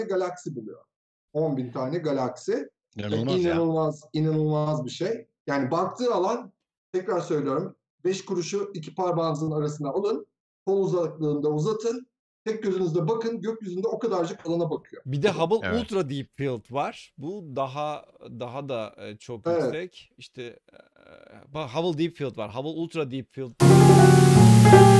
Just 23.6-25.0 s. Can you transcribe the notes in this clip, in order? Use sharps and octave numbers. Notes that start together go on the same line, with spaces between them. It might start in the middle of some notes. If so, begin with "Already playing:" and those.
C#3 F3 A#3 F4
G4
G#4
G4
F#4
A#2 F#3 A3 G#4
G#4
G4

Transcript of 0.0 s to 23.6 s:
galaksi buluyor. 10 bin tane galaksi. İnanılmaz ya. inanılmaz, inanılmaz bir şey. Yani baktığı alan tekrar söylüyorum 5 kuruşu iki parmağınızın arasına alın. Kol uzaklığında uzatın. Tek gözünüzde bakın gökyüzünde o kadarcık alana bakıyor. Bir de Hubble Evet. Ultra Deep Field var. Bu daha daha da e, çok Evet. yüksek. İşte e, bak Hubble Deep Field var. Hubble Ultra Deep Field